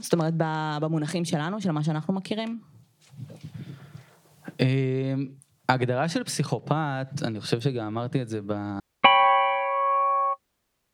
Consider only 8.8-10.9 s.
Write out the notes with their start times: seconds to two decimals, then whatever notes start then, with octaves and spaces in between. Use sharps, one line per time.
9.04 C#5 G5 B5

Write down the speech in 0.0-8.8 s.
זאת אומרת במונחים שלנו, של מה שאנחנו מכירים? ההגדרה של פסיכופת, אני חושב שגם אמרתי את זה ב...